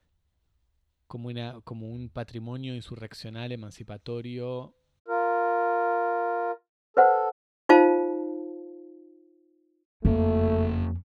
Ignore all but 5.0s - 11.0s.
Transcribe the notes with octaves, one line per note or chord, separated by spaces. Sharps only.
F4 A#4
A4 B4 C5 F#5
D#4 F4 C5 F5 A5
F#1 F2 A3 A#3